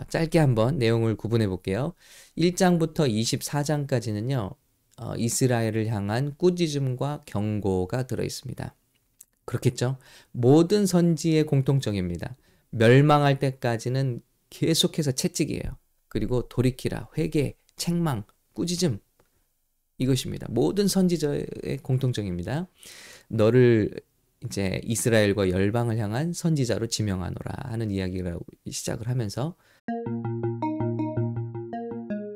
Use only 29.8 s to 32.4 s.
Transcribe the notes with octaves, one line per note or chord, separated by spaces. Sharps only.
A#3
A#2
A#2
A#2
D#4
A#2
D#4
A#2
A#2
A#2
A#3
A#2
G#3